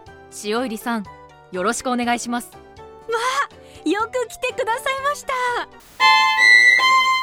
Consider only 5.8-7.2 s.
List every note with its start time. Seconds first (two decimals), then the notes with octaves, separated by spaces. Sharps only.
6.00 A5 C6
6.38 B6 C7
6.80 C6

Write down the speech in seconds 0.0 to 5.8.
塩入さんよろしくお願いします。よく来てくださいました。